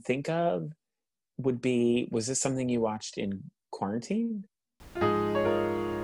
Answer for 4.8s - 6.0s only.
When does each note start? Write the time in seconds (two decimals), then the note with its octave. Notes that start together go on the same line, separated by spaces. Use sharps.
4.95 F4
5.01 G#2 F3 G#3 D#4 G#4
5.35 C#5
5.45 F4 A#4